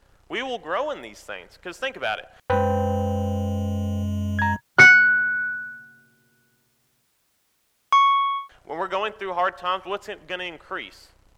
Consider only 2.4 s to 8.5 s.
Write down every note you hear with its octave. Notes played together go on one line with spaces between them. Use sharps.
F#2 G#3 B4 C5 G5
A#5 G#6
F#6 C#7
C#6